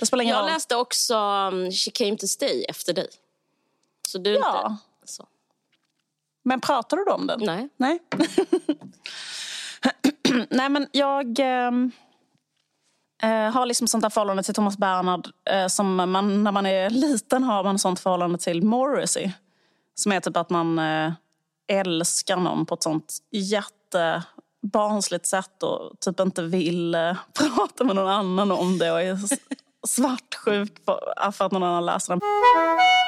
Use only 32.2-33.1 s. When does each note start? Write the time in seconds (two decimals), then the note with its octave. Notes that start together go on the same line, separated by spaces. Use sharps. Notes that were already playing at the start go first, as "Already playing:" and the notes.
32.21 G#4
32.42 B4
32.54 E4
32.78 F#5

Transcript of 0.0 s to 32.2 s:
spelar ingen Jag roll. läste också um, She came to stay efter dig. Så du Ja. inte... Så. Men pratade du om den? Nej. Nej. Nej, men jag ehm, eh, har liksom sånt här förhållande till Thomas Bernhard eh, som man när man är liten har man sånt förhållande till Morrissey. Som är typ att man eh, älskar någon på ett sånt jättebarnsligt sätt och typ inte vill eh, prata med någon annan om det och är svartsjuk för att någon annan läser den